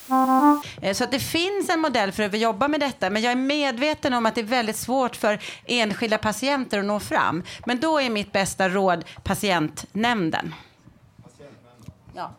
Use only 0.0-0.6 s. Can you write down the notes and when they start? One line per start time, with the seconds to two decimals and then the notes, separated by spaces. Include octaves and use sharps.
0.11 C4
0.25 C4
0.40 D4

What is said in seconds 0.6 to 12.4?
Eh, så att det finns en modell för att jobba med detta. Men jag är medveten om att det är väldigt svårt för enskilda patienter att nå fram. Men då är mitt bästa råd patientnämnden. Ja.